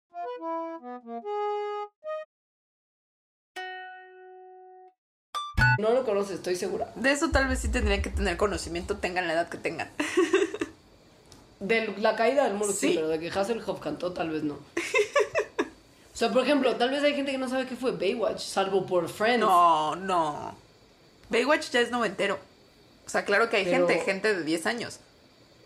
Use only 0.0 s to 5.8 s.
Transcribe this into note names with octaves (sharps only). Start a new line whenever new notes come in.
F4
B4
E4
B3
A#3
G#4
D#5
F#4
D6
B2 C#4 A5 F#6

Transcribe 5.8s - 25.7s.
no lo conoce, estoy segura. De eso tal vez sí tendrían que tener conocimiento, tengan la edad que tengan. De la caída del muro, sí, Sí. pero de que Hasselhoff cantó, tal vez no. O sea, por ejemplo, tal vez hay gente que no sabe qué fue Baywatch, salvo por Friends. No, no. Baywatch ya es noventero. O sea, claro que hay Pero- gente, gente de 10 años.